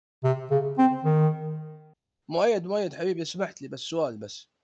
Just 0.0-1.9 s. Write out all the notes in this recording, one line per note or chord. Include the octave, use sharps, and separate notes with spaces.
C3
C#3
C4
D#3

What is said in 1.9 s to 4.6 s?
مؤيد مؤيد حبيبي سمحت لي بس سؤال بس.